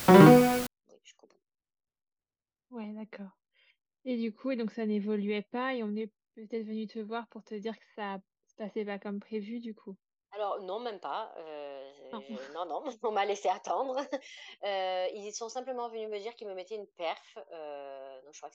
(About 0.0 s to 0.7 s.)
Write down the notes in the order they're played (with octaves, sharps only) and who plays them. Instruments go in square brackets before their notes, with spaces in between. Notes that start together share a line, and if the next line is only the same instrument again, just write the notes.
[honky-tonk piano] F#3
G3
D#3
B3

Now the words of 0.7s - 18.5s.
oui, jusqu'au bout. Ouais, d'accord. Et du coup, et donc ça n'évoluait pas et on est peut-être venu te voir pour te dire que ça se passait pas comme prévu, du coup. Alors, non, même pas. Euh, non, non, on m'a laissé attendre. ils sont simplement venus me dire qu'ils me mettaient une perf, donc je crois que